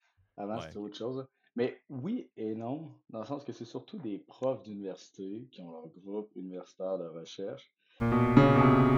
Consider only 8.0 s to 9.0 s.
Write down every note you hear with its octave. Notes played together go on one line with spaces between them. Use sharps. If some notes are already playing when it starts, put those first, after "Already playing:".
Already playing: A#2
B2
C#3
B2
C3